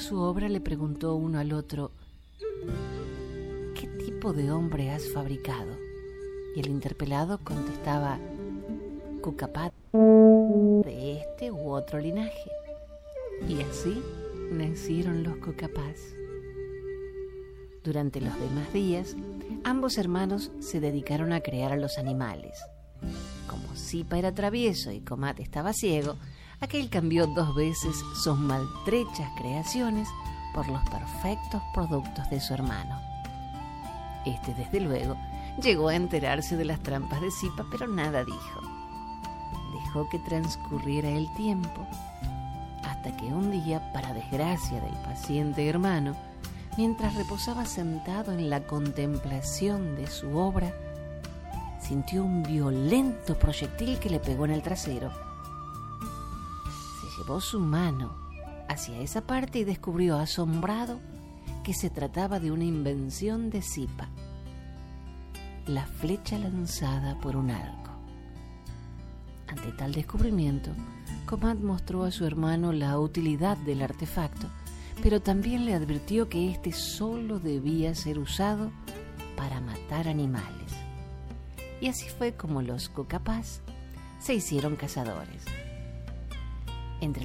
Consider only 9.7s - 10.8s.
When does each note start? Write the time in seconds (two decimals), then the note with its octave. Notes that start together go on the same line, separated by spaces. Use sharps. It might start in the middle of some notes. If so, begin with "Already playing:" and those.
9.94 A3
10.49 G#3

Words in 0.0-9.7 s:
su obra le preguntó uno al otro, ¿qué tipo de hombre has fabricado? Y el interpelado contestaba, cucapá